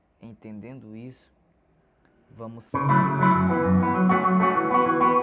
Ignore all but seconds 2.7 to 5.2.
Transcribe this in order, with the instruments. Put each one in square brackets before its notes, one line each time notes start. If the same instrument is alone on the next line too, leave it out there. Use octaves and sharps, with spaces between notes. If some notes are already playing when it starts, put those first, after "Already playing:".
[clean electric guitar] C#3
F#3 A3 E4
C#3
F#3 A3 E4
F#2
E3 B3
F#2
E3 B3
F#3
A3 C#4 F#4
F#3
A3 C#4 F#4
E3
B3 F#4
E3
B3 F#4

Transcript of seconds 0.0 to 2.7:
Entendendo isso, vamos